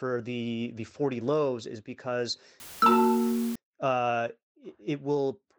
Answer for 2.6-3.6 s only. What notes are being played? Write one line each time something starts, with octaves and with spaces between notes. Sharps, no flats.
A#3 F#4 A5 E6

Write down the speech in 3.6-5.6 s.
uh, it will